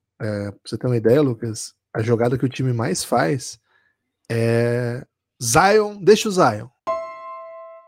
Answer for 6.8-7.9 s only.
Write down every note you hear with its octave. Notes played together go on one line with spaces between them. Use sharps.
E5 C6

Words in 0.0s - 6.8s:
É, pra você ter uma ideia, Lucas, a jogada que o time mais faz é Zion, deixa o Zion.